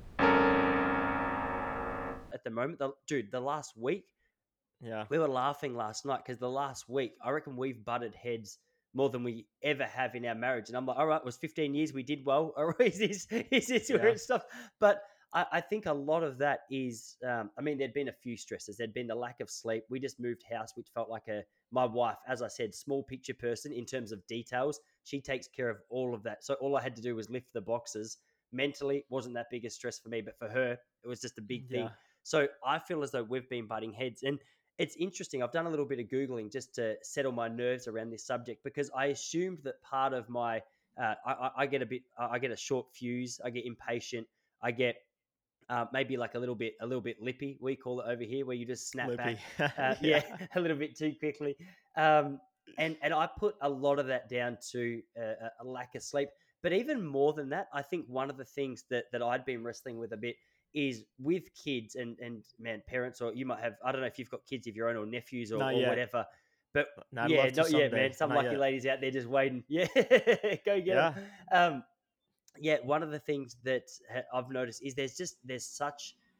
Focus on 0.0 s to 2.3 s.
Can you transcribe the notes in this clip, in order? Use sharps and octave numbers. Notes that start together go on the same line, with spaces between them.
G#1 F#2 C#4 A4 A#4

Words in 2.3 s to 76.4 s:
at the moment. The, dude, the last week, Yeah. we were laughing last night because the last week, I reckon we've butted heads more than we ever have in our marriage. And I'm like, all right, it was 15 years, we did well. Or is this, is this where Yeah. it stops? But I, I think a lot of that is, um, I mean, there'd been a few stresses. There'd been the lack of sleep. We just moved house, which felt like a, my wife, as I said, small picture person in terms of details. She takes care of all of that. So all I had to do was lift the boxes. Mentally, wasn't that big a stress for me, but for her, it was just a big thing. Yeah. So I feel as though we've been butting heads. And it's interesting. I've done a little bit of Googling just to settle my nerves around this subject because I assumed that part of my, uh, I, I- I get a bit, I get a short fuse, I get impatient, I get uh, maybe like a little bit, a little bit lippy, we call it over here, where you just snap back uh, yeah. a little bit too quickly. Um, and and I put a lot of that down to uh, a- a lack of sleep. But even more than that, I think one of the things that that I'd been wrestling with a bit is with kids and and man, parents, or you might have I don't know if you've got kids of your own or nephews or, or whatever. But I'd yeah, not yet, man. Some Not lucky yet. ladies out there just waiting. Yeah, go get Yeah. them. Um, yeah, one of the things that I've noticed is there's just there's such